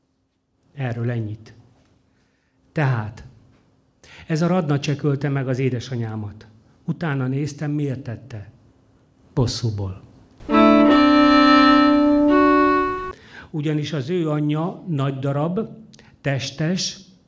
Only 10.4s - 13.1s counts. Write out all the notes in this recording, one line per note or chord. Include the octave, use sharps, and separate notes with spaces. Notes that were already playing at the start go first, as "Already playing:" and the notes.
A3 D4 E4
C4 D5
F#4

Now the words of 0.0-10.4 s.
Erről ennyit. Tehát, ez a Radnacsek ölte meg az édesanyámat. Utána néztem, miért tette. Bosszúból.